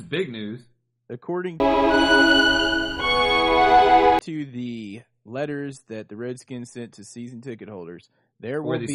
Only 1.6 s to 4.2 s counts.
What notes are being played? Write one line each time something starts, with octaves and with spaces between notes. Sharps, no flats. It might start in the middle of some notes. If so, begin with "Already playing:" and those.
Already playing: C#4 E4 G#4
F#6
B3 E4 G#4 C#6
F#5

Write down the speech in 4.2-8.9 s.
to the letters that the Redskins sent to season ticket holders, there will Or the be